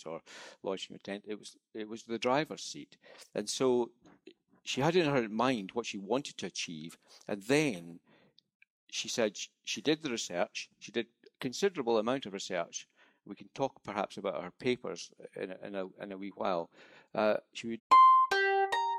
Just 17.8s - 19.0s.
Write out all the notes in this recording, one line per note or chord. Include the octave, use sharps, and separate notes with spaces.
C6
G4
A#5